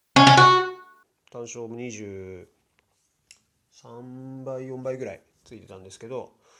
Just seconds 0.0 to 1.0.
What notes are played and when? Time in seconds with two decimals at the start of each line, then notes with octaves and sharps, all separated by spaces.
0.16 C#4
0.27 C#4
0.37 F#4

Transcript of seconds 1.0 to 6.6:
単勝も23 倍、4倍ぐらいついてたんですけど、